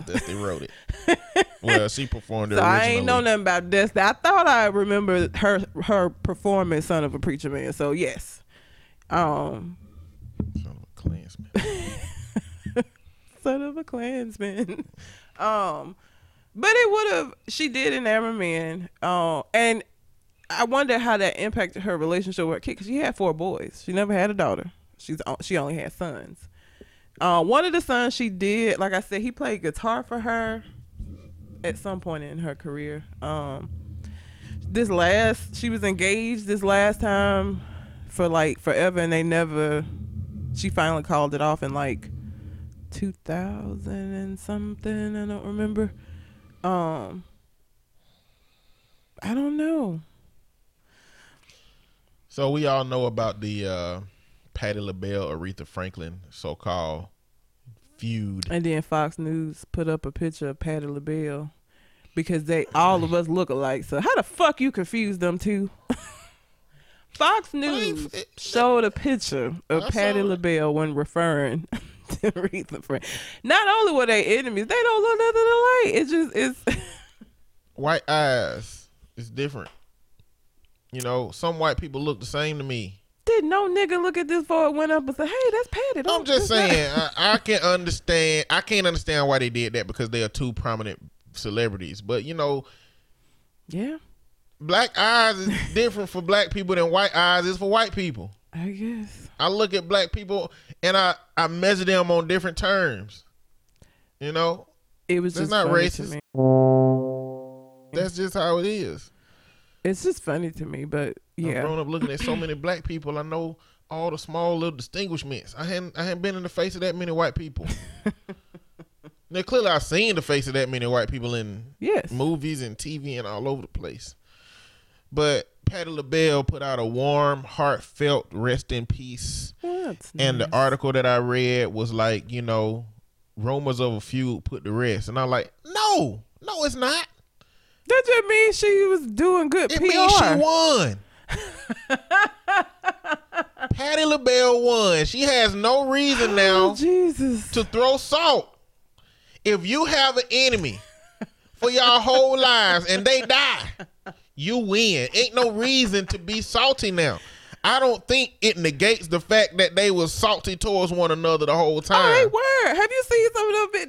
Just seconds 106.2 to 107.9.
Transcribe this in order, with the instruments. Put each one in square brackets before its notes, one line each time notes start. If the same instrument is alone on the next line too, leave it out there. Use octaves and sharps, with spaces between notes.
[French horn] C3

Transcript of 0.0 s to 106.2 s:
Dusty wrote it. well, she performed it So I ain't know nothing about Dusty. I thought I remembered her her performance "Son of a Preacher Man." So yes, um, Son of a Klansman. son of a Klansman. um, but it would have. She did enamor men. Um, and I wonder how that impacted her relationship with her kid because she had four boys. She never had a daughter. She's she only had sons. Uh, one of the sons she did, like I said, he played guitar for her at some point in her career. Um, this last, she was engaged this last time for like forever, and they never. She finally called it off in like 2000 and something. I don't remember. Um, I don't know. So we all know about the uh, Patti LaBelle, Aretha Franklin so-called feud. And then Fox News put up a picture of Patti LaBelle because they all of us look alike. So how the fuck you confuse them two? Fox News showed a picture of I Patti saw. LaBelle when referring to Aretha Franklin. Not only were they enemies, they don't look nothing alike. It's just it's White eyes It's different. You know, some white people look the same to me. did no nigga look at this before it went up and say, "Hey, that's Patti." I'm just saying, I, I can understand. I can't understand why they did that because they are two prominent celebrities. But you know, yeah, black eyes is different for black people than white eyes is for white people. I guess. I look at black people and I I measure them on different terms. You know, It was that's just not racist.